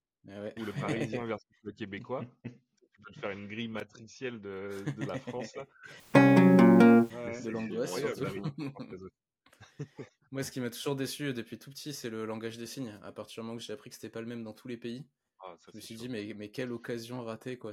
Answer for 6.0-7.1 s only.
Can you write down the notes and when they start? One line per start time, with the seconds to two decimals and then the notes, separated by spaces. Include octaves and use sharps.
6.15 C2 C#4
6.37 F#3
6.59 A#2
6.80 A#3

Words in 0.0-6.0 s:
ah ou le parisien versus le québécois. tu peux te faire une grille matricielle de, de la France, là.